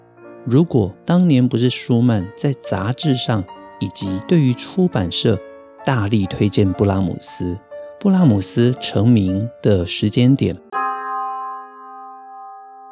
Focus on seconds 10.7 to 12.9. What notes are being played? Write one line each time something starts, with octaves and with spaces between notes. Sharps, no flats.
C4 G#4